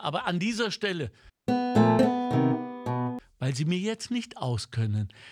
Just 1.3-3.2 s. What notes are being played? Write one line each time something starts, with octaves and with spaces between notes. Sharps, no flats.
B3
A#2 F3 A3
C4
B3
C3 D#3
B2